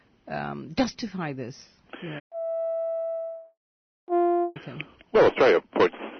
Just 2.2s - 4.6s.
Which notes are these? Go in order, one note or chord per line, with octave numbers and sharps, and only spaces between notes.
E5
F4